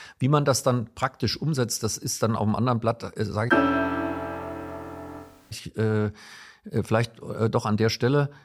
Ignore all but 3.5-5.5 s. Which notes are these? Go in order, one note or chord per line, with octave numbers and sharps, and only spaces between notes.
F1 C#4 D4 E4 E6 G6